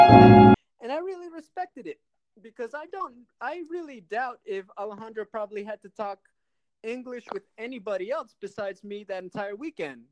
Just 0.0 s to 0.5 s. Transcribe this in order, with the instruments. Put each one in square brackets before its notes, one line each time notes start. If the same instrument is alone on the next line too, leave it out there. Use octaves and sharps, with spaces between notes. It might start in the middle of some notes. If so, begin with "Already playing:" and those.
Already playing: [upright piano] F5 G#5
A#1 G#2 F#3 C#4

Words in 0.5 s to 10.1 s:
And I really respected it because I don't, I really doubt if Alejandra probably had to talk English with anybody else besides me that entire weekend.